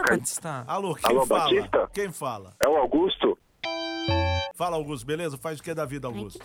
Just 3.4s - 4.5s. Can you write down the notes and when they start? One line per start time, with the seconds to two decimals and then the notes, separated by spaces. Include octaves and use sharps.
3.65 E4 G5
4.08 F2 C#5 A5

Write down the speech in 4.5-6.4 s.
Fala, Augusto, beleza? Faz o que da vida, Ai, que Augusto?